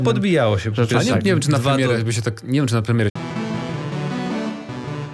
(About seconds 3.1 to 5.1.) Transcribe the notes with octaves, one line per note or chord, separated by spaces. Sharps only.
B2 E3
E3 A3
B2 E3
D3
D3 F#3
F#3 B3
A3 D4
B2
D3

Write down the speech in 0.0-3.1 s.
podbijało się. Rzeczy. Nie, tak. nie wiem, czy na dwa premierę to- by się tak, nie wiem, czy na premierę